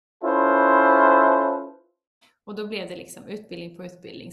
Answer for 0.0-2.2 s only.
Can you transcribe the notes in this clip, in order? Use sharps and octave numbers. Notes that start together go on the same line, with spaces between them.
C#4 E4 F4 A4 B4 C5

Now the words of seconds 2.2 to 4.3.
Och då blev det liksom utbildning på utbildning.